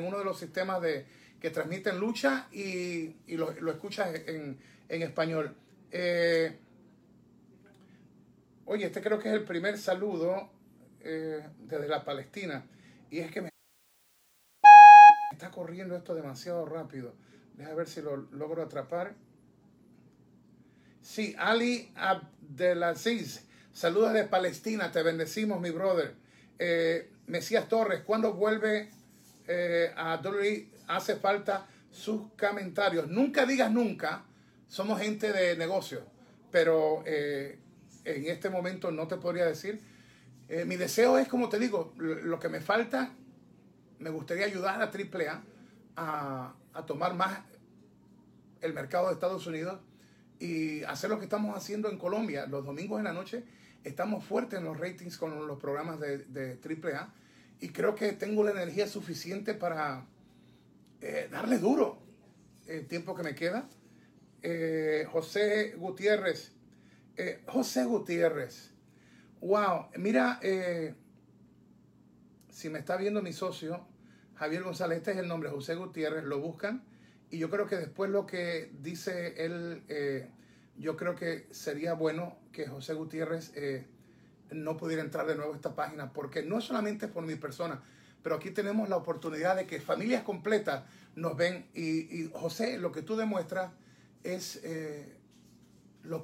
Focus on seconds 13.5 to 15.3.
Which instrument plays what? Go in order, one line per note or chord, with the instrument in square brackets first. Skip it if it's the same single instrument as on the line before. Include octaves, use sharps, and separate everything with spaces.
[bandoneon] G#5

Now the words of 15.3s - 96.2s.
está corriendo esto demasiado rápido. Deja ver si lo logro atrapar. Sí, Ali Abdelaziz. Saludos de Palestina. Te bendecimos, mi brother. Eh, Mesías Torres, ¿cuándo vuelve a Dolly? Hace falta sus comentarios. Nunca digas nunca, somos gente de negocio, pero eh, en este momento no te podría decir. Eh, mi deseo es, como te digo, lo que me falta, me gustaría ayudar a AAA a, a tomar más el mercado de Estados Unidos y hacer lo que estamos haciendo en Colombia. Los domingos en la noche estamos fuertes en los ratings con los programas de, de AAA y creo que tengo la energía suficiente para eh, darle duro el tiempo que me queda. Eh, José Gutiérrez. Eh, José Gutiérrez. Wow, mira, si me está viendo mi socio, Javier González, este es el nombre, José Gutiérrez, lo buscan. Y yo creo que después lo que dice él, yo creo que sería bueno que José Gutiérrez no pudiera entrar de nuevo a esta página, porque no solamente por mi persona, pero aquí tenemos la oportunidad de que familias completas nos ven. Y, José, lo que tú demuestras es eh, lo